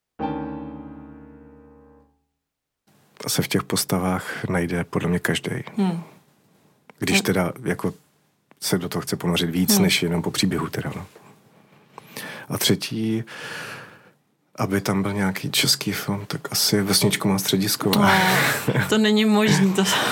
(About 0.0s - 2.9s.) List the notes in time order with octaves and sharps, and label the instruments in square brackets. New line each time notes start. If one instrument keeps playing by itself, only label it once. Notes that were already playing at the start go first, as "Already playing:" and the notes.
[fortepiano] D2 D#3 C#4 G5 A5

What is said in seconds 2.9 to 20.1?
se v těch postavách najde podle mě každý. Hmm. Když hmm. teda jako se do toho chce ponořit víc, hmm. než jenom po příběhu teda. No. A třetí, aby tam byl nějaký český film, tak asi Vesničku má středisko. No, to není možné, to,